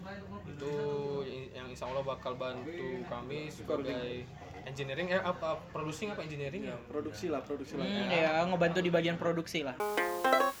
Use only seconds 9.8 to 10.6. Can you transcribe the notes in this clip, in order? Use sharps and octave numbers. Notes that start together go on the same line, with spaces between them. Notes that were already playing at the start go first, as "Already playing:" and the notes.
Already playing: G#3
F3
C4
E5
C#5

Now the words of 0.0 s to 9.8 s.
itu yang insya Allah bakal bantu kami sebagai engineering eh apa producing apa engineering ya produksi lah, produksi lah. Hmm, ya ngebantu di bagian produksi lah.